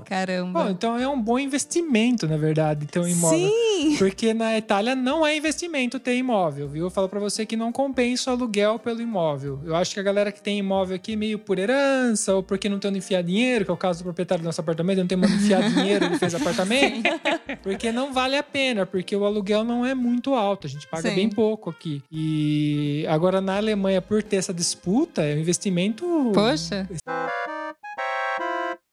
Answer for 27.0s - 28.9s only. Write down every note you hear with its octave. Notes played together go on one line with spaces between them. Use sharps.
E3 C4 B4 C5
B4 C#5 D5 F5
D#4 D5
G#5
C5 C#5 E5 G5 A#5 C#6
E4 F4 C5 B5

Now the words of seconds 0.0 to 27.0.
Caramba. Bom, então é um bom investimento, na verdade, ter um imóvel. Sim! Porque na Itália não é investimento ter imóvel, viu? Eu falo pra você que não compensa o aluguel pelo imóvel. Eu acho que a galera que tem imóvel aqui meio por herança ou porque não tem onde enfiar dinheiro, que é o caso do proprietário do nosso apartamento, não tem onde enfiar dinheiro, ele fez apartamento. Porque não vale a pena, porque o aluguel não é muito alto, a gente paga Sim. bem pouco aqui. E agora na Alemanha, por ter essa disputa, é um investimento Poxa.